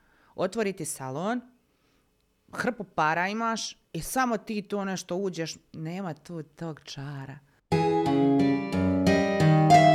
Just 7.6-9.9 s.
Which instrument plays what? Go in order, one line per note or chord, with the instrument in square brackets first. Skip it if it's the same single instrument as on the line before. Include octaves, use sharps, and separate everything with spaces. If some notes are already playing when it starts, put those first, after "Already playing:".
[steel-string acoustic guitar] E3 G#4
C#3
G3 D5
F#2
G3 D#5
D#3
F5
E5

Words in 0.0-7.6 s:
otvoriti salon, hrpu para imaš i samo ti to nešto uđeš, nema tu tog čara.